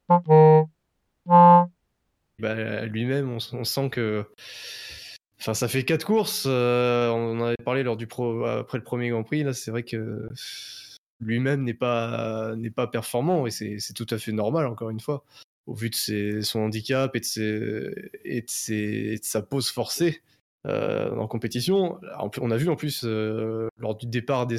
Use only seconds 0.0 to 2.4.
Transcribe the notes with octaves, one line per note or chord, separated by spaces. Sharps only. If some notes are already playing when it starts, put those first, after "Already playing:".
F3
D#3
F3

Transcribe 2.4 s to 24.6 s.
bah, lui-même, on sent que. Enfin, ça fait quatre courses. euh, on en avait parlé lors du pro, après le premier Grand Prix. Là, c'est vrai que lui-même n'est pas n'est pas performant et c'est c'est tout à fait normal encore une fois au vu de ses, son handicap et de ses et de, ses, et de sa pause forcée euh, en compétition. On a vu en plus euh, lors du départ des